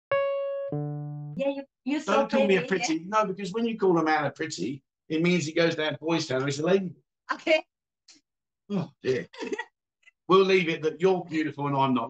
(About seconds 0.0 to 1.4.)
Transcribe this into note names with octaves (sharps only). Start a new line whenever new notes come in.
C#5
D3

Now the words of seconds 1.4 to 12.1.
Yeah, you you're so Don't call me a pretty. pretty. No, because when you call a man a pretty, it means he goes down Boys Town and he's a lady. Okay. Oh, dear. we'll leave it that you're beautiful and I'm not.